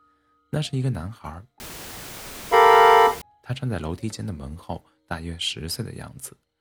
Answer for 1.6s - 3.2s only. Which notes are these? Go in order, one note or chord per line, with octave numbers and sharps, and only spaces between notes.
G4 A4 A#4 F5 B5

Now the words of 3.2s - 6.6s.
他站在楼梯间的门后，大约十岁的样子，